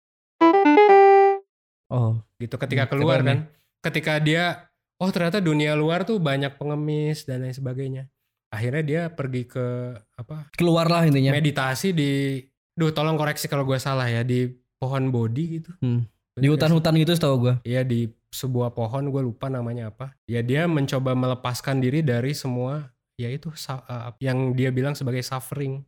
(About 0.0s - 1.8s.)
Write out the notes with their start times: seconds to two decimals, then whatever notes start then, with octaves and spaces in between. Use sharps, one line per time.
0.41 E4
0.53 G4
0.65 D4
0.77 G#4
0.89 G4